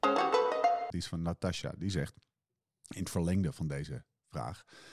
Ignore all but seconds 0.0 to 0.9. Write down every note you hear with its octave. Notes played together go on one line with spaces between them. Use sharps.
G#3 C#4 C5
E3 F#4 G4
A4 B4
D#5
F5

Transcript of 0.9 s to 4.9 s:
Die is van Natasha. Die zegt, in het verlengde van deze vraag,